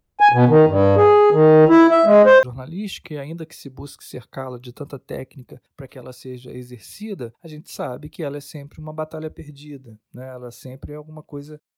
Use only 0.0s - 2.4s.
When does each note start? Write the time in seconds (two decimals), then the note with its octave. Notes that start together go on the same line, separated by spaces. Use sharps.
0.20 G#5
0.32 B2
0.48 D#3
0.67 G2
0.96 G#4
1.32 D#3
1.69 E4
1.91 E5
2.06 G#3
2.26 C5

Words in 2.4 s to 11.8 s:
jornalística, e ainda que se busque cercá-la de tanta técnica para que ela seja exercida, a gente sabe que ela é sempre uma batalha perdida. Né? Ela sempre é alguma coisa